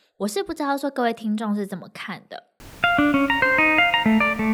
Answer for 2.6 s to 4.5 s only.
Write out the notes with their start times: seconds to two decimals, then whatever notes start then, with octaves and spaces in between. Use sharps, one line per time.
2.84 F5
2.98 D4
3.14 C#4
3.30 A#5
3.42 C5
3.58 D#4
3.78 F5
3.94 A#5
4.06 A3
4.20 D5
4.39 A3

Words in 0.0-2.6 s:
我是不知道说各位听众是怎么看的。